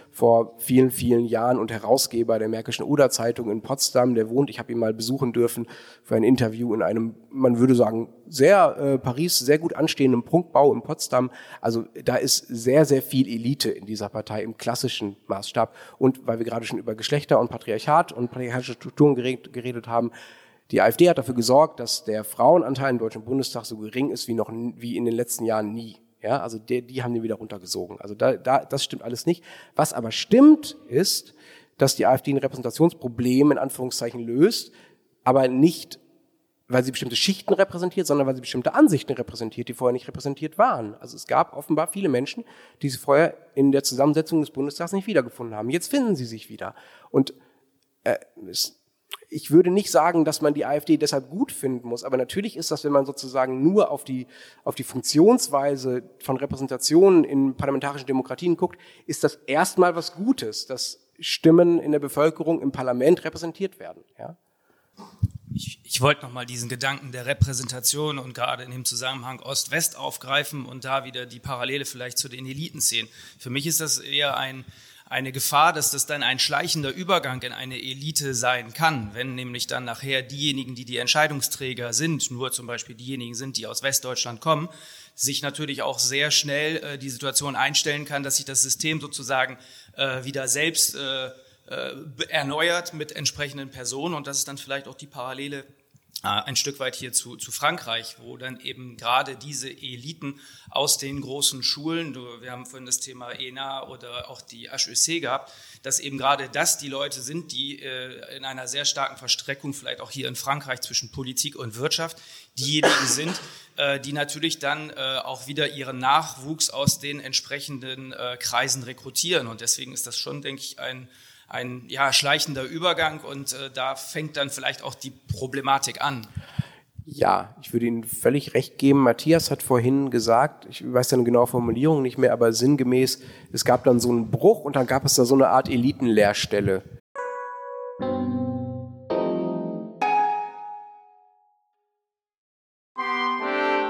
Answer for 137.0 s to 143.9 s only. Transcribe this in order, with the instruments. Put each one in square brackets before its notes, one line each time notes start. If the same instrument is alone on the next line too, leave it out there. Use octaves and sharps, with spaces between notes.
[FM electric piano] B4 C#5
G2 B2 C4
E3 F3 G3 A3 C4 D#4
[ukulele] G#4 F#5 G#5 A#5
[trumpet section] B3 G4 C6
A3 C4 D4 G4 A4